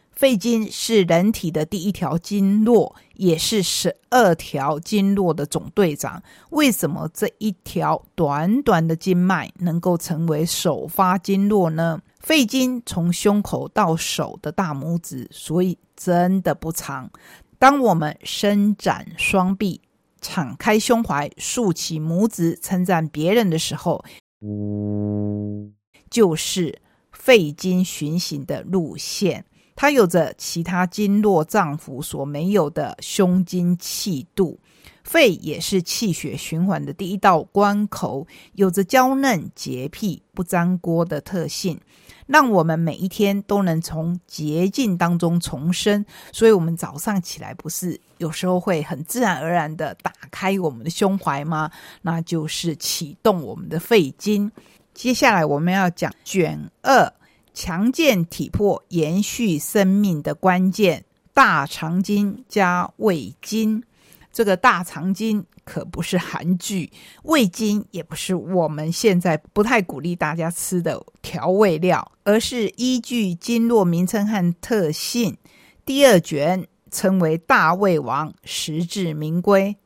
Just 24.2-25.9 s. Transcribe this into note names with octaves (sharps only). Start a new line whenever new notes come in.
G#2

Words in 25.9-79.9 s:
就是肺经循行的路线。它有着其他经络脏腑所没有的胸襟气度。肺也是气血循环的第一道关口，有着娇嫩洁癖、不粘锅的特性，让我们每一天都能从洁净当中重生。所以，我们早上起来不是有时候会很自然而然的打开我们的胸怀吗？那就是启动我们的肺经。接下来我们要讲卷二，强健体魄、延续生命的关键——大肠经加胃经。这个大肠经可不是韩剧，味精也不是我们现在不太鼓励大家吃的调味料，而是依据经络名称和特性。第二卷称为大胃王，实至名归。